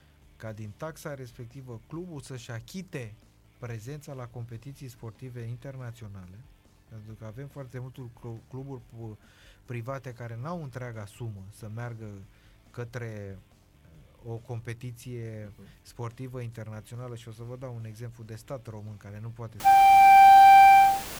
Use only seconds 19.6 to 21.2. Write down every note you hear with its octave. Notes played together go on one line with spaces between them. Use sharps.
G5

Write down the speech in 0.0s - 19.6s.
ca din taxa respectivă clubul să-și achite prezența la competiții sportive internaționale, pentru că avem foarte multe clu- cluburi pu- private care n-au întreaga sumă să meargă către uh, o competiție sportivă internațională și o să vă dau un exemplu de stat român care nu poate